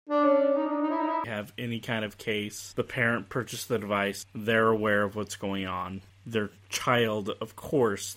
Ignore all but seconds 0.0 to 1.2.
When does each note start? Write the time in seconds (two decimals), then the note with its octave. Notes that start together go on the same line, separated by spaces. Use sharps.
0.09 D4
0.24 C#4
0.55 D#4
0.66 D4
0.82 D#4
0.90 E4
0.99 D#4
1.08 E4